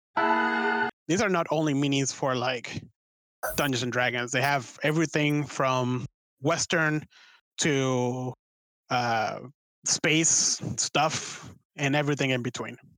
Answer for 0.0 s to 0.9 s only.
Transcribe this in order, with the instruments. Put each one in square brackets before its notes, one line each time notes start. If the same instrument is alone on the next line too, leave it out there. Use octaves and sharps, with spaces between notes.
[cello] A#3 G#4 [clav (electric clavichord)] E4 [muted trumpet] F#5 [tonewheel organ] A5 F#6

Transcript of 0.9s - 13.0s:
these are not only minis for like Dungeons and Dragons. They have everything from Western to uh, space stuff and everything in between.